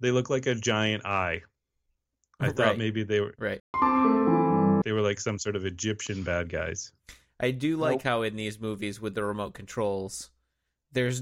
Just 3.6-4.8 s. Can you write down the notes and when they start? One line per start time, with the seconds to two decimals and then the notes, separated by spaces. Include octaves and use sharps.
3.74 C6
3.82 C4 A5 D6
4.04 A3
4.27 E3
4.50 G2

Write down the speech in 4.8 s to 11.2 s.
they were like some sort of Egyptian bad guys. I do like Nope. how in these movies with the remote controls, there's